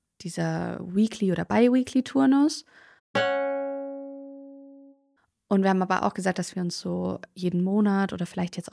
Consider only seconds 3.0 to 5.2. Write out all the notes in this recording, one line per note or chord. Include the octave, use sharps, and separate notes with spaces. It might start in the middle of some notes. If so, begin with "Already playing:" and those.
C#4 F#5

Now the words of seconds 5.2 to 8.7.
Und wir haben aber auch gesagt, dass wir uns so jeden Monat oder vielleicht jetzt